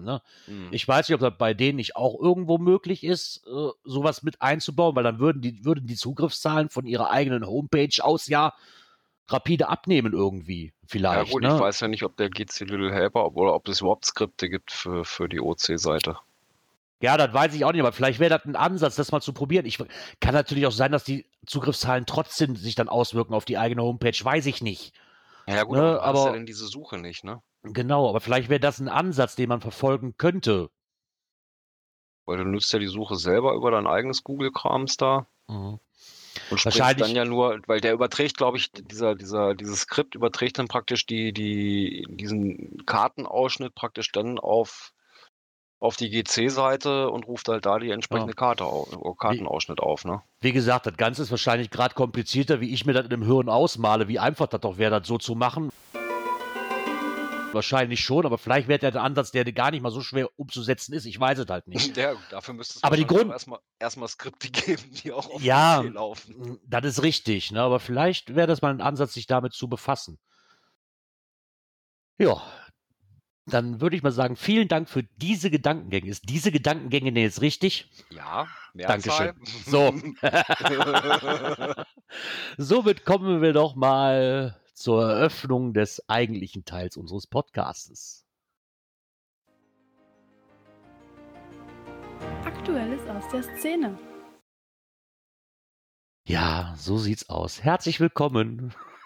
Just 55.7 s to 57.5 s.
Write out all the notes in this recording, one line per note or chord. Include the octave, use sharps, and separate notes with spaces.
F4 D5
B4
B4
B4
G4 C5
G4 C5
D4 B4
D4
D4
D4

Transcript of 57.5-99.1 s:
Wahrscheinlich schon, aber vielleicht wäre der Ansatz, der gar nicht mal so schwer umzusetzen ist. Ich weiß es halt nicht. Ja, dafür müsste es Aber die Grund- erstmal, erstmal Skripte geben, die auch auf Ja. GC laufen. Das ist richtig, ne? aber vielleicht wäre das mal ein Ansatz, sich damit zu befassen. Ja, dann würde ich mal sagen, vielen Dank für diese Gedankengänge. Ist diese Gedankengänge denn jetzt richtig? Ja, Mehrzahl. Dankeschön. So. Somit kommen wir doch mal zur Eröffnung des eigentlichen Teils unseres Podcastes. Aktuelles aus der Szene. Ja, so sieht's aus. Herzlich willkommen.